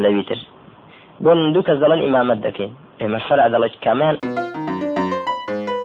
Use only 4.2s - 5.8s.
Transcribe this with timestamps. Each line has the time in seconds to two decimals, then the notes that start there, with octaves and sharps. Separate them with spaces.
4.23 B2
4.36 F4
4.54 D#3
4.67 F#2
4.81 D4
4.96 F#2
5.11 C5
5.27 B5
5.48 G#2
5.67 B4